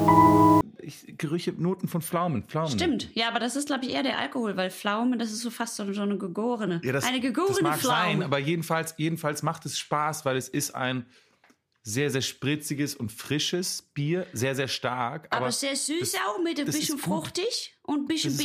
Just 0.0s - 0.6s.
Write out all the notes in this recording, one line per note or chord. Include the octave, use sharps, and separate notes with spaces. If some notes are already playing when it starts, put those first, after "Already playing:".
Already playing: G#2 E3
B5
G#2